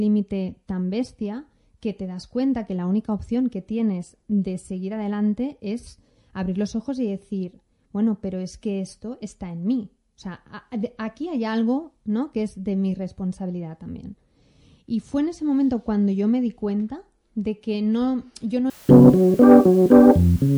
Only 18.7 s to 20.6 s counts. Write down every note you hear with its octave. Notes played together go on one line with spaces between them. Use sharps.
C#3 F#3 B3
F#3
B3 D4 G4
F#3
B3 D4 G4
F2
C#3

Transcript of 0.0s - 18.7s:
límite tan bestia que te das cuenta que la única opción que tienes de seguir adelante es abrir los ojos y decir, bueno, pero es que esto está en mí. O sea, aquí hay algo, ¿no? Que es de mi responsabilidad también. Y fue en ese momento cuando yo me di cuenta de que no, yo no